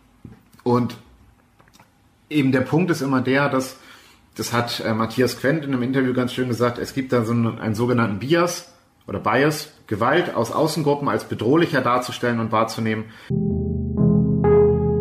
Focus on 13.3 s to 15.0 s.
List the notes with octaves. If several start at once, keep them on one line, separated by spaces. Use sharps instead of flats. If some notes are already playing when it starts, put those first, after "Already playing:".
Already playing: E2 C3 E3 G#3 G4
E2
C3 E3 G#3
E2 G#4